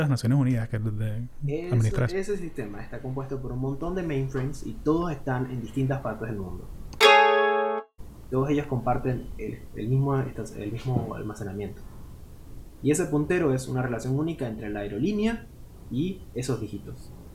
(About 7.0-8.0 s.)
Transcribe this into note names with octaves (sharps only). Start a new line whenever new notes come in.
A3 G#4 C#5